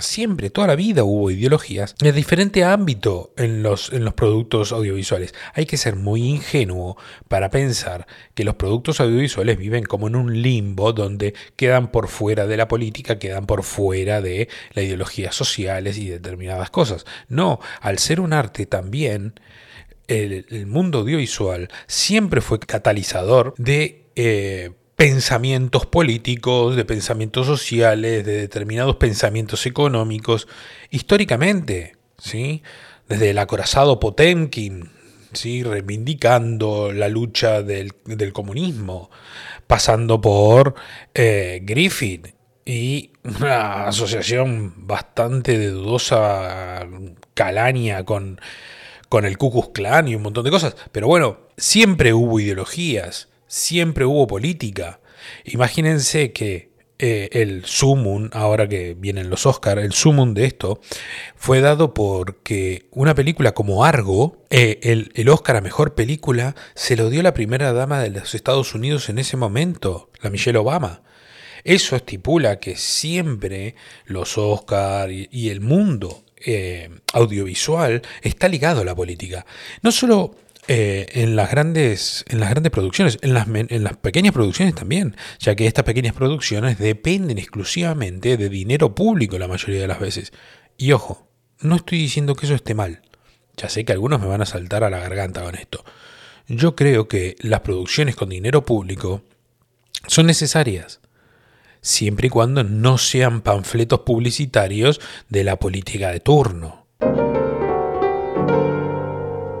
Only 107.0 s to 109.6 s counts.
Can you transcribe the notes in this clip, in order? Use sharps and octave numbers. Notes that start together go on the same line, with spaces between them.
D2 C3 G3 A#3 C5 D#5
A#4 D5
A4 C5
G4
F#4 A4
F#4
G4
G1 G2 D3 F#3 F#4 A4
A#4
A4 C5